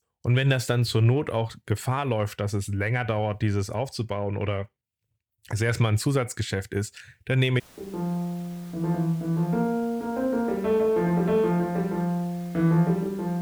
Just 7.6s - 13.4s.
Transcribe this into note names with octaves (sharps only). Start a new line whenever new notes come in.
G3
F3
E3
F3
E3
E3
F3
A#3
A#3
C4
A#3
G3
A3
A3
F3
F3
G3
A3
F3
F3
G3
F3
E3
F3
G3
G3
F3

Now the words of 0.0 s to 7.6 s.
Und wenn das dann zur Not auch Gefahr läuft, dass es länger dauert, dieses aufzubauen oder es erstmal ein Zusatzgeschäft ist, dann nehme